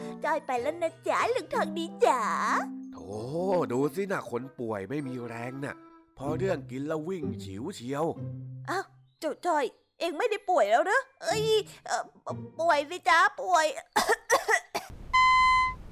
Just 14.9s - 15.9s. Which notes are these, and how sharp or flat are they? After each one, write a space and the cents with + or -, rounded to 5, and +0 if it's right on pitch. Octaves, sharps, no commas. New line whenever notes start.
C6 -35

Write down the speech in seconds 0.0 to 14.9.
จ้อยไปแล้วนะจ๊ะลุงทองดีจ๋าโถโอ้ดูสินะคนป่วยไม่มีแรงนะ่ะพอเรื่องกินแล้ววิ่งฉิวเชียวอ้าวเจ้าจ้อยเองไม่ได้ป่วยแล้วหรือเอ้ยเอ่อป่วยสิจ้าป่วย